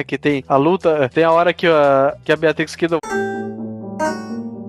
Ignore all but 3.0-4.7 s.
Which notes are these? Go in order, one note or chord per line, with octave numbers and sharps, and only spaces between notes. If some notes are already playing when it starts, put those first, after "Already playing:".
A4
A2 G4
A2
A2
G3
D#4
A2 F#4
A#3
G3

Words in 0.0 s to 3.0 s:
Que tem a luta, tem a hora que a, que a Beatrix Kiddo